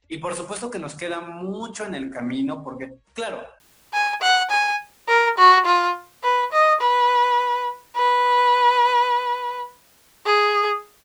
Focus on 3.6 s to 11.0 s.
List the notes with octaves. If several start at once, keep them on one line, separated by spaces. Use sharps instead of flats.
G#5
F#5
G#5
A#4
F#4
F4
B4
D#5
B4
B4
G#4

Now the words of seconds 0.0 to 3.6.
Y por supuesto que nos queda mucho en el camino porque, claro,